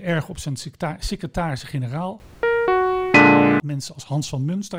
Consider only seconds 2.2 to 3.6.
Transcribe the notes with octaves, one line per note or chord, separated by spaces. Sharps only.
A#4
F#4
A#2 D3 G#3 D4 B6 D#7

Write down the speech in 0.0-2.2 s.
erg op zijn secretaris-generaal,